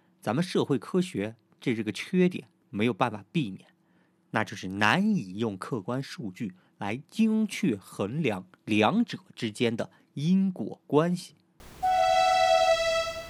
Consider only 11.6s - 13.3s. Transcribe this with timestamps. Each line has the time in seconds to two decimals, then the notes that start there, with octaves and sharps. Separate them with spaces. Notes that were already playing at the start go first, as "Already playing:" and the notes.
11.83 E5 F#5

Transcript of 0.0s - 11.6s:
咱们社会科学这这个缺点没有办法避免，那就是难以用客观数据来精确衡量两者之间的因果关系，